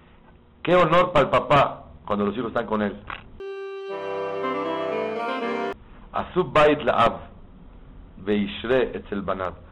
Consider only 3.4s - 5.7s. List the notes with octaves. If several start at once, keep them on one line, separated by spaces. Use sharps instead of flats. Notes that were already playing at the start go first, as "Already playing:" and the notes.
Already playing: G4
G2 E3 G3
C4
D4
E4
A3
A#3
C4
G2 E3 G3 A#3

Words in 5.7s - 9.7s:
Azub Bait Laav. Beishre Etzel Banad.